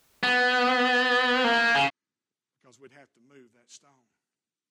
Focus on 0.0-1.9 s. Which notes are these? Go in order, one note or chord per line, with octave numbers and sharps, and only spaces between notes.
B3
A#3
C#3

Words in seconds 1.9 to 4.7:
because we'd have to move that stone.